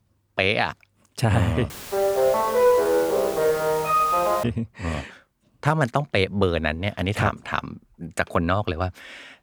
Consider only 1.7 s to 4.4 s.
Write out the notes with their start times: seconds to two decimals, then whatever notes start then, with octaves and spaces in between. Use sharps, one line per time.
1.92 G3
2.16 C3
2.33 A3
2.54 B4
2.77 E2
3.08 C2
3.37 D#3
3.85 D#6
4.12 F3
4.25 G#3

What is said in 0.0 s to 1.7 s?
เป๊ะอะใช่